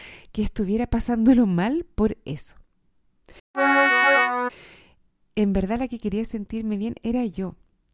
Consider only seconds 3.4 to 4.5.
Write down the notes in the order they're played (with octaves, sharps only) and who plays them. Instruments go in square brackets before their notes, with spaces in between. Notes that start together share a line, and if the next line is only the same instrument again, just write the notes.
[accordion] C#4 [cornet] F#4
[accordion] B3
C#4
B3